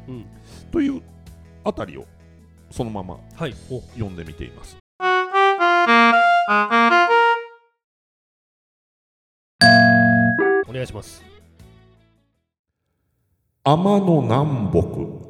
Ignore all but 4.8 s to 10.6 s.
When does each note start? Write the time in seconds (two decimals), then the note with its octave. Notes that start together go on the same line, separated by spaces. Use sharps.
5.02 F#4
5.34 G4
5.60 F4
5.87 A#3
6.13 F5
6.49 G#3
6.71 A#3
6.90 F4
7.09 A#4
9.61 F#2 A#2 E5 F5 G#6
10.39 E4 G4 F#5